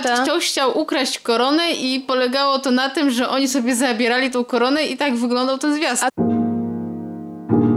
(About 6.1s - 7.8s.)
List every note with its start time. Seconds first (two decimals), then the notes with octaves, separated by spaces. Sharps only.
6.17 G#2 F3 A#3 F4 G#4
7.49 G2 A#2 D#3 A#3 F4 G#4